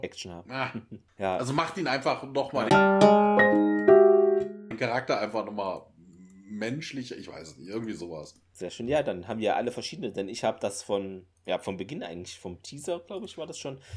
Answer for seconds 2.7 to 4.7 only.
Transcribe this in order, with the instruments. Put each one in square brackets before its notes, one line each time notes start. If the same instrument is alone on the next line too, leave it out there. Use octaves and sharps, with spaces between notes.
[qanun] G3 [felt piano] A5 F6
[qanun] G#3
[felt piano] C5 A#6
D#4
F#4 G4 E5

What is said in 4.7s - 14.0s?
den Charakter einfach nochmal menschlich, ich weiß es nicht, irgendwie sowas. Sehr schön. Ja, dann haben wir alle verschiedene, denn ich habe das von, ja, vom Beginn eigentlich, vom Teaser, glaube ich, war das schon,